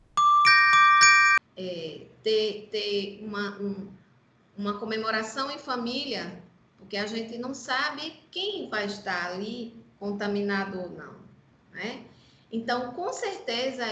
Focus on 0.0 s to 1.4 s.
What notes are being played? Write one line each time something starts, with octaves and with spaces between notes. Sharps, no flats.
D6
G6 A#6 D7
D6
G6 A#6 D7